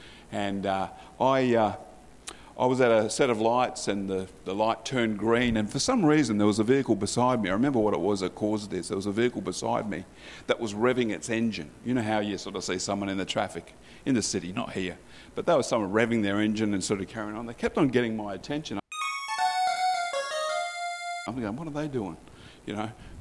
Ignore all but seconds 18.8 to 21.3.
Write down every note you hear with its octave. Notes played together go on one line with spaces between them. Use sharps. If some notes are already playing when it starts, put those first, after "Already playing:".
D#6
C#6
A5
F#5
F5
F#5
F5
C#5
D#5
F5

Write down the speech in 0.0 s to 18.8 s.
And uh, I, uh, I was at a set of lights and the, the light turned green, and for some reason there was a vehicle beside me. I remember what it was that caused this. There was a vehicle beside me that was revving its engine. You know how you sort of see someone in the traffic in the city, not here, but they were someone revving their engine and sort of carrying on. They kept on getting my attention.